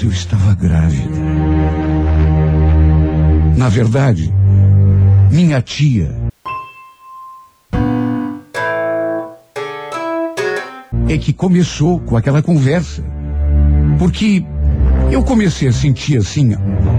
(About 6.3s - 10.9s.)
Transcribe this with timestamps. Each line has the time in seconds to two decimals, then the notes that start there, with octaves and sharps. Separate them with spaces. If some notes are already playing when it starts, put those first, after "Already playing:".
6.46 C6 E7
7.73 G1 A#2 A#3 B3
8.55 A2 E3
9.56 D3 G#4 A4
9.92 E4 E5
10.37 F#3 G#3 F#4
10.56 C4